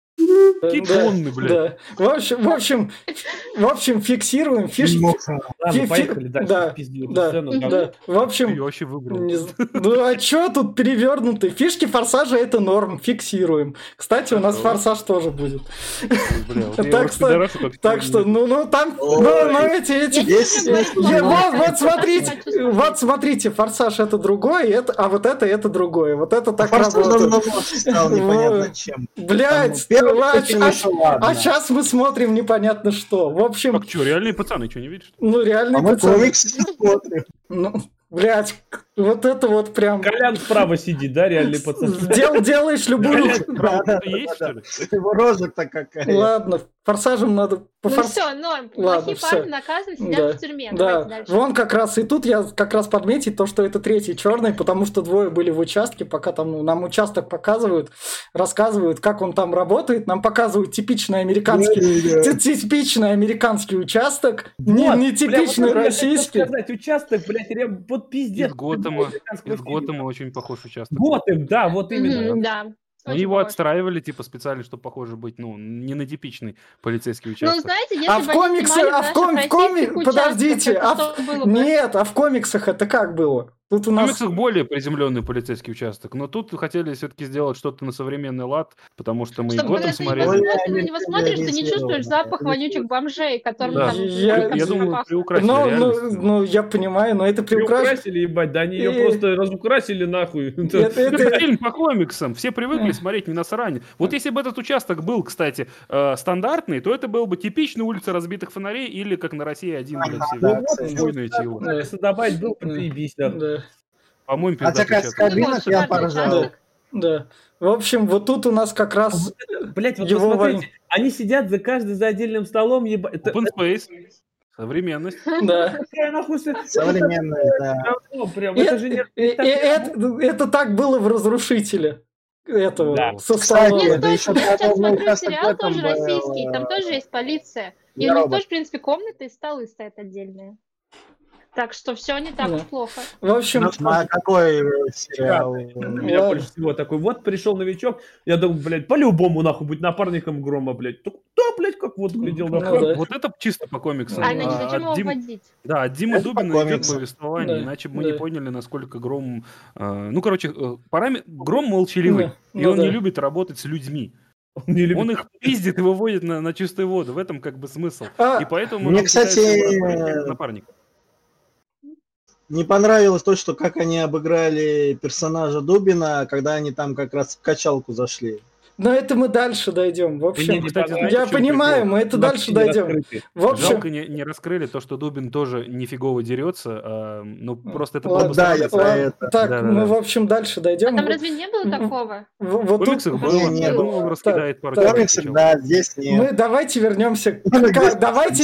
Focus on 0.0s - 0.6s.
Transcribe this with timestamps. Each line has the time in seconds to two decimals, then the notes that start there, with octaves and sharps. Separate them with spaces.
0.19 E4
0.27 F#4
0.35 G4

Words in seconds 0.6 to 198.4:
такие да, тонны, блядь. Да. В общем, в общем, в общем, фиксируем фишки. Ладно, поехали дальше. Да, да, сцену, да. В общем... Я вообще выбрал. Не... Ну, а чё тут перевернутый? Фишки форсажа это норм, фиксируем. Кстати, у нас форсаж тоже будет. Так что, так что, ну, ну, там, ну, ну, эти, эти... Вот, вот смотрите, вот смотрите, форсаж это другое, это, а вот это это другое. Вот это так работает. Стал непонятно чем. Блять, а, а сейчас мы смотрим непонятно что. В общем. Так что, реальные пацаны, что не видишь? Ну реальные а пацаны. смотрим. Ну, Блять, вот это вот прям... Колян справа сидит, да, реальный пацан? Дел, делаешь любую... Его рожа-то какая. Ладно, форсажем надо... Ну все, норм. Плохие парни наказаны, сидят в тюрьме. Да, вон как раз и тут я как раз подметить то, что это третий черный, потому что двое были в участке, пока там ну, нам участок показывают, рассказывают, как он там работает, нам показывают типичный американский, типичный американский участок, не, не типичный российский. сказать, участок, блядь, вот пиздец. Из Готэма, из Готэма очень похож участок. Готэм, да, вот именно. Да. Очень его похож. отстраивали, типа, специально, чтобы похоже быть, ну, не на типичный полицейский ну, участок. Ну, знаете, если а в комиксах, а в, ком, в коми... подождите, а в... нет, а в комиксах это как было? Тут у нас... В комиксах более приземленный полицейский участок, но тут хотели все-таки сделать что-то на современный лад, потому что мы Чтобы и Готэм смотрели. Если на него смотришь, ты не чувствуешь запах вонючих бомжей, которые да. там... Я, я думаю, приукрасили но, ну, ну, я понимаю, но это приукрасили. Приукрасили, ебать, да они ее и... просто разукрасили нахуй. Это, это фильм по комиксам, все привыкли смотреть не на саране. Вот если бы этот участок был, кстати, э, стандартный, то это был бы типичный улица разбитых фонарей или как на России один, блядь, все. Если добавить был, то заебись, да. По-моему, Хотя как кабинок я поражал. Да. В общем, вот тут у нас как раз... А Блять, вот его посмотрите, они сидят за каждый за отдельным столом. Еба... Open space. Современность. Да. Современность, да. Это же не... Это так было в «Разрушителе» этого да. со столом. Нет, точно, я сейчас смотрю сериал тоже российский, там тоже есть полиция. И у них тоже, в принципе, комнаты и столы стоят отдельные. Так что все не так да. плохо. В общем, а какой сериал? Я больше всего такой, вот пришел новичок, я думаю, блядь, по-любому нахуй быть напарником Грома, блядь. Да, блядь, как вот глядел на ну, да. Вот это чисто по комиксам. А, ну а, зачем его Дим... вводить? Да, от Димы Дубина идет повествование, да. иначе мы да. не поняли, насколько Гром... Э, ну, короче, э, парами... Гром молчаливый, да. и ну, он да. не любит работать с людьми. Он, не любит... он их пиздит и выводит на, на чистую воду. В этом как бы смысл. А, и поэтому мне, кстати, напарник не понравилось то, что как они обыграли персонажа Дубина, когда они там как раз в качалку зашли. Но это мы дальше дойдем. В общем, не, кстати, знаете, я понимаю, мы это дальше дойдем. В общем... Жалко не, не раскрыли то, что Дубин тоже нифигово дерется. А, ну, просто это ладно, да, я про это. Так, да, мы, да. в общем, дальше дойдем. А там разве не было такого? Вот в комиксах было. Не, было. Он раскидает пару комиксах, да, здесь нет. Мы давайте вернемся, давайте